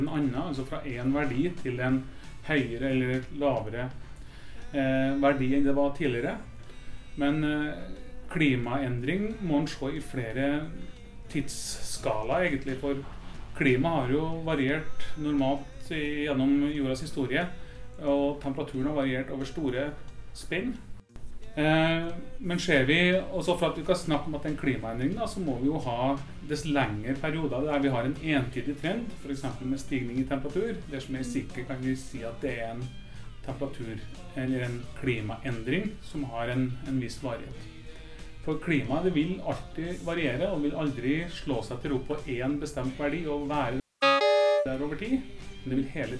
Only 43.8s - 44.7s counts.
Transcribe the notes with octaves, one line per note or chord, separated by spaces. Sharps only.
C#4 D#6
G#4 D5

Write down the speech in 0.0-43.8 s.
en annen, altså fra én verdi til en høyere eller lavere eh, verdi enn det var tidligere. Men eh, klimaendring må en se i flere tidsskalaer, egentlig. For klima har jo variert normalt gjennom jordas historie, og temperaturen har variert over store spenn. Eh, men ser vi, også for at vi kan snakke om at det er en klimaendring, da, så må vi jo ha dess lengre perioder der vi har en entydig trend, f.eks. med stigning i temperatur. Det som er sikkert, kan vi si at det er en temperatur eller en klimaendring som har en, en viss varighet. For klimaet vil alltid variere og vil aldri slå seg til ro på én bestemt verdi og være